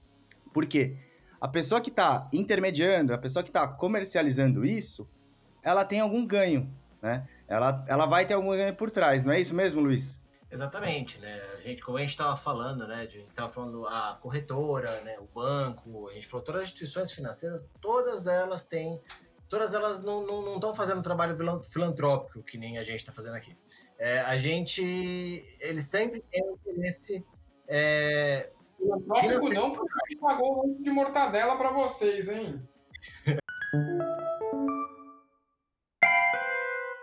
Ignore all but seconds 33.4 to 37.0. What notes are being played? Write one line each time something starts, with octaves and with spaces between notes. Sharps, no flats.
F#6
G#6
D3
F4
E5
E5
A4
C#4
D6
F5 G5 B5
B4 C5